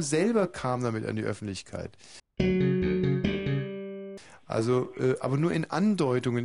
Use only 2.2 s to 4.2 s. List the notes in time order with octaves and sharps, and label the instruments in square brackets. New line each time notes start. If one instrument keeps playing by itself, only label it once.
[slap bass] D2 F#3
C#3
D2
C#3
D2 G3
C#3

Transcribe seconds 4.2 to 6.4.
Also, äh, aber nur in Andeutungen,